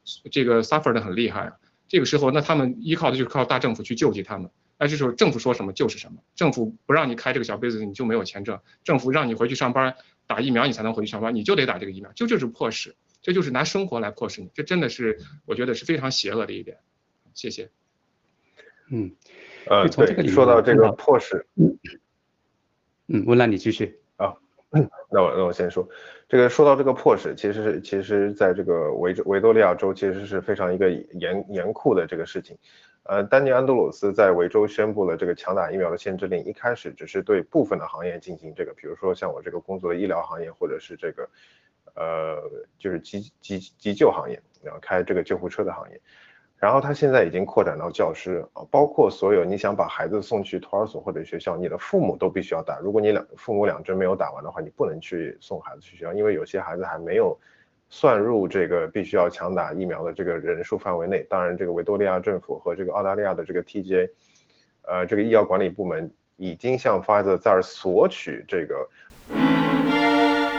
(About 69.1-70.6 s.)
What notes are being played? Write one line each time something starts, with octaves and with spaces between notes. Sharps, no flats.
D3 E3 A3 C4 C#4
D4 A#4 F5